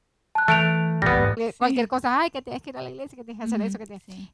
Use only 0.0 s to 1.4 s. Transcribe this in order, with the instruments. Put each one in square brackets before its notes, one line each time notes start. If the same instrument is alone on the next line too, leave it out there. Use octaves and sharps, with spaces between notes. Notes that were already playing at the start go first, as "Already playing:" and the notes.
[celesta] A5 F#6
[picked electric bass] E3 [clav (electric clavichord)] A3 [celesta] F#6 D7 F7
[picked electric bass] E1 A#1 E2 [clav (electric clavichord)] G3 B3 [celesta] A#6
[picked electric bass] G#2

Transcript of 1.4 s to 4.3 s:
cualquier cosa, ay, que tienes que ir a la iglesia, que tienes que hacer eso, que tienes...